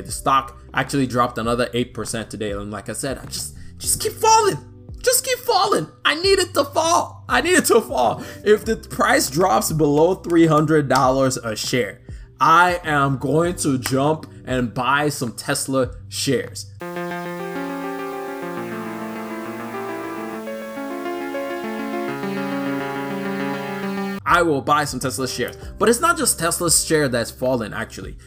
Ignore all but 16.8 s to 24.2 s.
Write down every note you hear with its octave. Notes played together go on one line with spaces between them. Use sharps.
F3
F3
F3
F3
G4
C#4
C#4
G4
G4
G4
C#4
F3
A#2
A3
E4
A3
A3
E4
A#2
A#2
G4
E4
E4
A3
A3
C#5
C#5
C#4
F4
F4
C#4
C#5
F4
A3
C#4
F4
C#3
G3
C#4
C#4
C#3
C#3
C#3
G3
G3
C#3
C#4
G3
G3
G3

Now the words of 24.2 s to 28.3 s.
I will buy some Tesla shares. But it's not just Tesla's share that's fallen, actually.